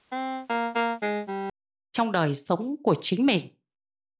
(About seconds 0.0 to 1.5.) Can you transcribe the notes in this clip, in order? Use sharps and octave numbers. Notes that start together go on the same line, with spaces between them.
C4
A#3
A#3
G#3
G3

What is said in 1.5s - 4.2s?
trong đời sống của chính mình.